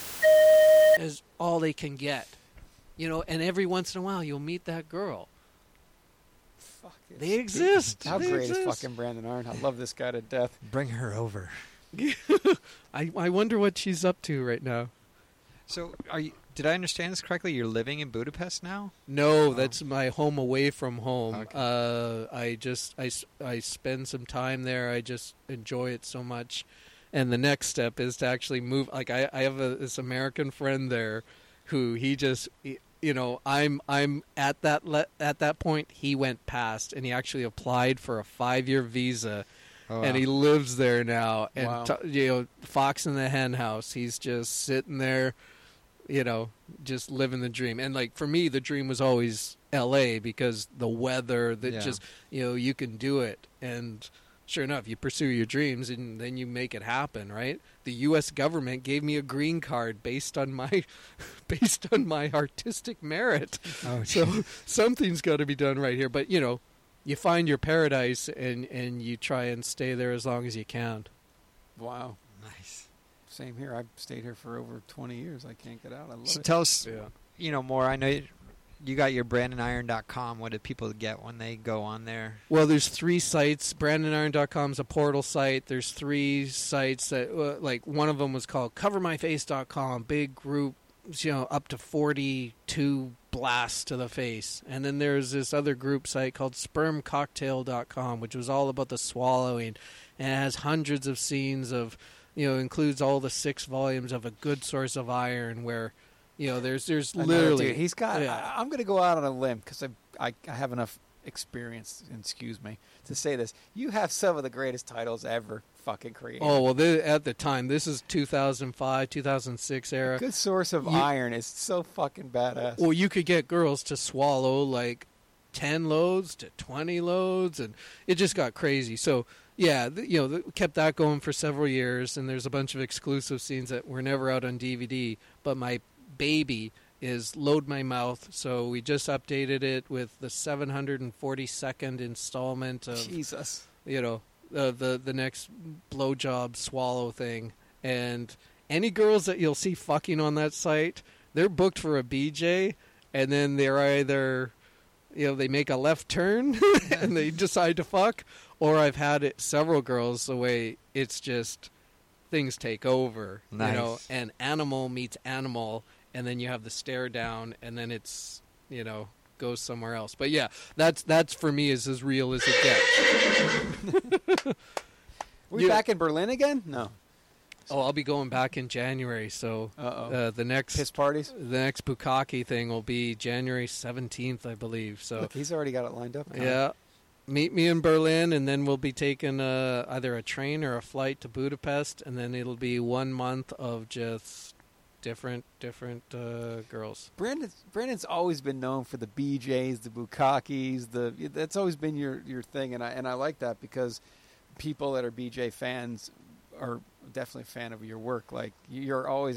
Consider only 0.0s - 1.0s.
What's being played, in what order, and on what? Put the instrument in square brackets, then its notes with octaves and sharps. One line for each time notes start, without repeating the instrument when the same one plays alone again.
[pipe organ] D#5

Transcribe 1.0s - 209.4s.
as all they can get you know and every once in a while you'll meet that girl Fuck they exist. How They great exist. is fucking Brandon Iron? I love this guy to death. Bring her over. I I wonder what she's up to right now. So, are you? Did I understand this correctly? You're living in Budapest now. No, that's my home away from home. Uh, I just I, I spend some time there. I just enjoy it so much. And the next step is to actually move. Like I, I have a, this American friend there, who he just you know I'm I'm at that le- at that point he went past and he actually applied for a five year visa. Oh, and he lives there now, and Wow. t- you know, Fox in the Hen House. He's just sitting there, you know, just living the dream. And like for me, the dream was always L.A. because the weather, that Yeah. just you know, you can do it. And sure enough, you pursue your dreams and then you make it happen, right? The U.S. government gave me a green card based on my based on my artistic merit. Oh, so something's got to be done right here. But you know, you find your paradise and and you try and stay there as long as you can. Wow. Nice. Same here. I've stayed here for over 20 years. I can't get out. I love So it. tell us, Yeah. you know, more. I know you, got your BrandonIron.com. What do people get when they go on there? Well, there's three sites. BrandonIron.com is a portal site. There's three sites that, uh, like, one of them was called CoverMyFace.com. Big group, you know, up to 42 blasts to the face. And then there's this other group site called SpermCocktail.com, which was all about the swallowing, and it has hundreds of scenes of, you know, includes all the six volumes of a good source of iron where. You know, there's there's literally dude, he's got. Yeah. I, I'm going to go out on a limb because I, I I have enough experience. Excuse me to say this. You have some of the greatest titles ever fucking created. Oh well, at the time, this is 2005, 2006 era. good source of You- iron is so fucking badass. Well, you could get girls to swallow like ten loads to twenty loads, and it just got crazy. So yeah, you know, kept that going for several years, and there's a bunch of exclusive scenes that were never out on DVD. But my baby is Load My Mouth, so we just updated it with the 742nd installment of Jesus. you know uh, the the next blowjob swallow thing and any girls that you'll see fucking on that site they're booked for a bj and then they're either you know they make a left turn and they decide to fuck or i've had it several girls the way it's just things take over you know Nice. and animal meets animal and then you have the stare down and then it's you know goes somewhere else but yeah that's that's for me is as real as it gets we you- back in Berlin again? No. Oh, I'll be going back in January. So uh, the next Piss parties. the next Bukkake thing will be January seventeenth, I believe. So Look, he's already got it lined up. yeah, meet me in Berlin, and then we'll be taking uh, either a train or a flight to Budapest, and then it'll be one month of just different different uh, girls. Brandon Brandon's always been known for the BJ's, the Bukkakes, the that's always been your your thing, and I and I like that because people that are BJ fans are definitely a fan of your work. Like you're always